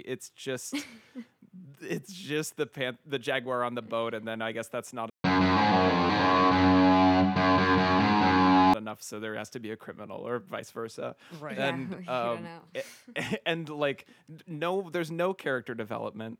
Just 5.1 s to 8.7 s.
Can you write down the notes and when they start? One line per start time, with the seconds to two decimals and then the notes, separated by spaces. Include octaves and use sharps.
5.25 F#2
5.41 F#2
5.56 G#2
5.72 F#2
5.89 F2
6.09 G#2
6.19 F#2
6.52 F#2
7.36 F#2
7.58 F#2
7.78 F#2
8.00 G#2
8.21 F#2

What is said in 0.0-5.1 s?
It's just it's just the pan- the jaguar on the boat, and then I guess that's not